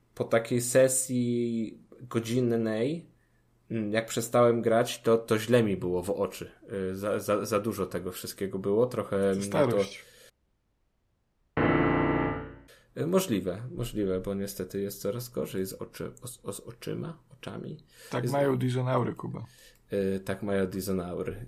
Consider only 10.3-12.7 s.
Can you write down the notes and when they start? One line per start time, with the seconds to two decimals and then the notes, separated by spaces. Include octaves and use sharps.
11.57 A1 F2 A#2 D3 E3 A4